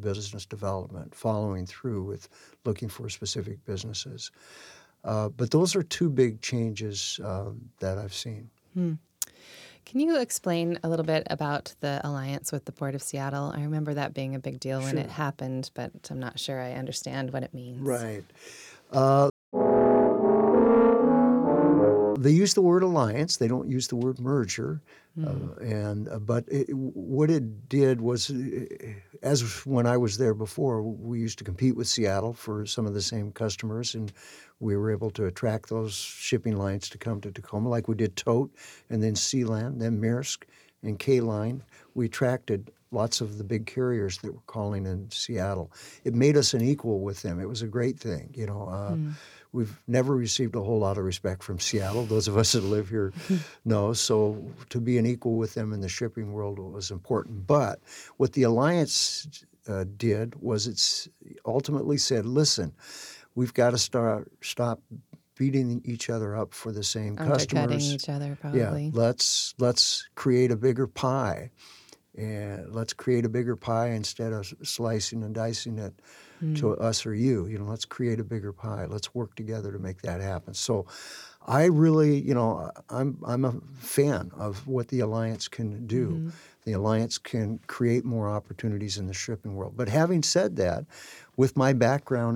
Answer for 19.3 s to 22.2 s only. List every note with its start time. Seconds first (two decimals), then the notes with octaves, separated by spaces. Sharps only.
19.55 G#2 B2 G3 A3 B3 G#4
20.18 A2 C#3 A3 D#4 G4
20.52 A3 A#3 C4 A4 B4
21.00 E3 B3 C#4
21.44 F2 D3 D#3 F3 D4
21.76 G#2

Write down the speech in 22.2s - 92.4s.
they use the word alliance. They don't use the word merger. Uh, and uh, but it, what it did was, uh, as when I was there before, we used to compete with Seattle for some of the same customers, and we were able to attract those shipping lines to come to Tacoma, like we did TOTE, and then Sea-Land, then Maersk, and K Line. We attracted lots of the big carriers that were calling in Seattle. It made us an equal with them. It was a great thing, you know. Uh, We've never received a whole lot of respect from Seattle. Those of us that live here know. So to be an equal with them in the shipping world was important. But what the alliance uh, did was it's ultimately said, listen, we've got to start stop beating each other up for the same Undercutting customers. each other, probably. Yeah, let's let's create a bigger pie, and let's create a bigger pie instead of slicing and dicing it to hmm. us or you. You know, let's create a bigger pie. Let's work together to make that happen. So, I really, you know, I'm I'm a fan of what the alliance can do. Mm-hmm. The alliance can create more opportunities in the shipping world. But having said that, with my background